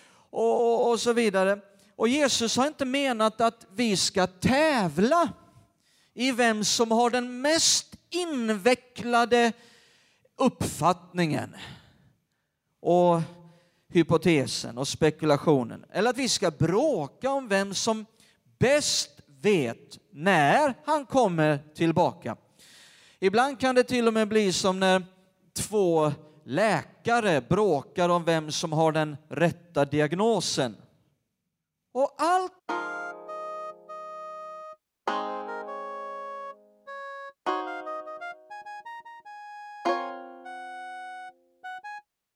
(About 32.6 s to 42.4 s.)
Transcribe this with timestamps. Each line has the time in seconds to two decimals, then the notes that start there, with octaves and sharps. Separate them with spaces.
32.69 F3 G#3 D#4 A#4 F5
33.28 D#5
33.89 D#5
35.07 G#3 C4 D#4 C#5
35.27 C5
35.47 A#4
35.67 C#5
36.87 C#5
37.46 D#4 F#4 C5 C#5
37.66 F5
37.86 D#5
38.06 D#5
38.21 F5
38.51 G#5
38.66 G#5
38.86 A#5
39.05 A#5
39.26 G#5
39.85 C4 F4 A#4 C#5
40.45 F#5
41.64 F#5
41.84 G#5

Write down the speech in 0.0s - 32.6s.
och, och så vidare. Och Jesus har inte menat att vi ska tävla i vem som har den mest invecklade uppfattningen och hypotesen och spekulationen. Eller att vi ska bråka om vem som bäst vet när han kommer tillbaka. Ibland kan det till och med bli som när två läkare bråkar om vem som har den rätta diagnosen. Och allt